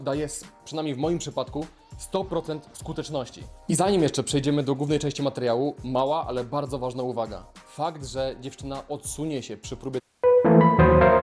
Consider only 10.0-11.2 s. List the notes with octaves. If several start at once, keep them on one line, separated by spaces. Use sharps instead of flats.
B4
E3 F3 A3 A#3
B5
D#2 F#3 C5 D#6
A#4 C5 E5 F5